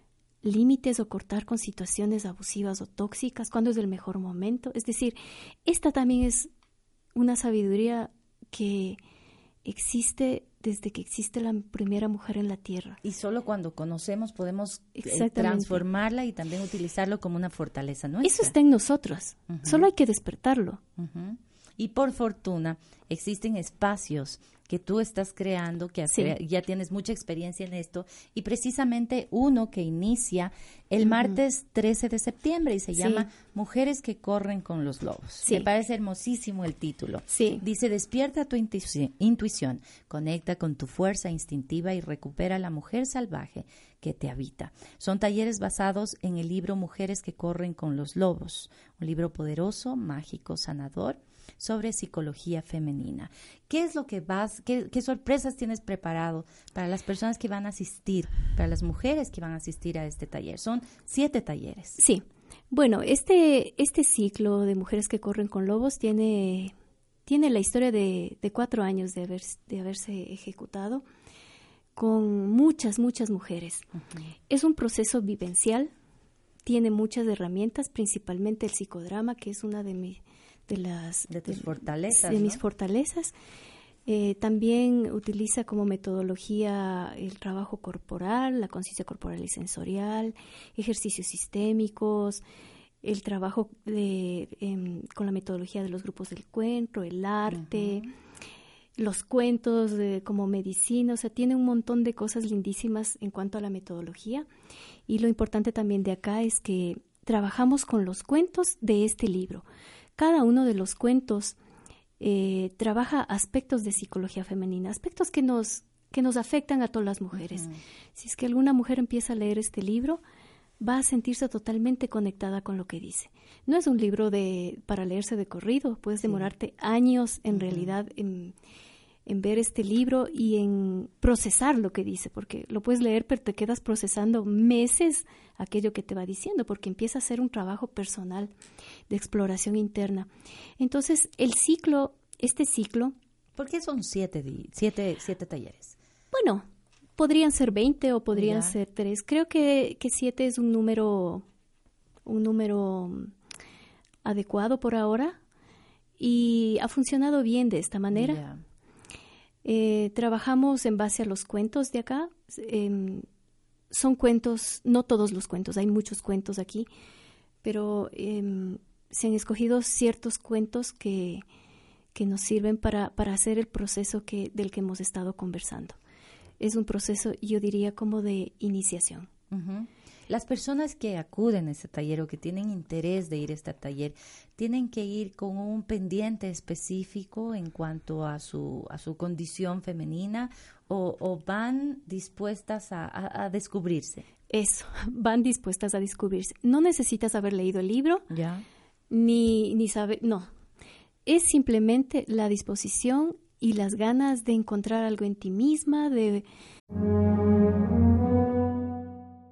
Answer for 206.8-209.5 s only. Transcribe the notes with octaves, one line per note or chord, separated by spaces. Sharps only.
F#2 G#3
F#2
F#2
F2 A#3
F#2 B3